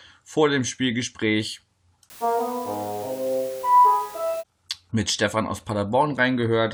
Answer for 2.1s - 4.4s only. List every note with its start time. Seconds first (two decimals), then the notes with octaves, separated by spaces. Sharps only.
2.22 A#3
2.39 B3
2.66 G#2
3.03 C3
3.64 B5
3.85 G#4
4.15 E5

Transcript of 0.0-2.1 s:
vor dem Spielgespräch